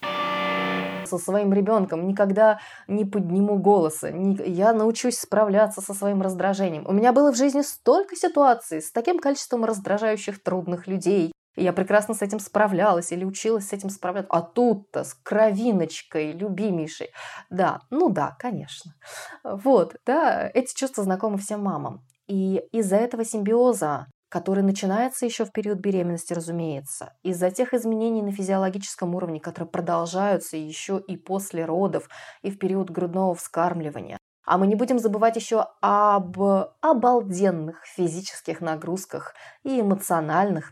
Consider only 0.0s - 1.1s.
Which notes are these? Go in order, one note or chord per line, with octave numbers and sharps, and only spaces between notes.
F#2 D5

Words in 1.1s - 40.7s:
со своим ребенком никогда не подниму голоса, не, я научусь справляться со своим раздражением. У меня было в жизни столько ситуаций с таким количеством раздражающих трудных людей. И я прекрасно с этим справлялась или училась с этим справляться. А тут-то с кровиночкой любимейшей. Да, ну да, конечно. Вот, да, эти чувства знакомы всем мамам. И из-за этого симбиоза который начинается еще в период беременности, разумеется, из-за тех изменений на физиологическом уровне, которые продолжаются еще и после родов, и в период грудного вскармливания. А мы не будем забывать еще об обалденных физических нагрузках и эмоциональных